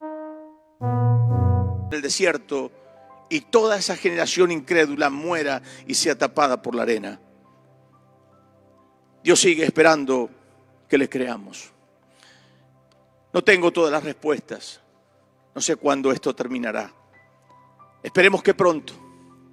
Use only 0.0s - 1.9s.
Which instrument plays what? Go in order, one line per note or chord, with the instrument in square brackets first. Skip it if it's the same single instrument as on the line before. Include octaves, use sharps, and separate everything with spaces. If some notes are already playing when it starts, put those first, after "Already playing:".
Already playing: [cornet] D#4
[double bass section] A#2 [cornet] B3
[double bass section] F#2 [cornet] B3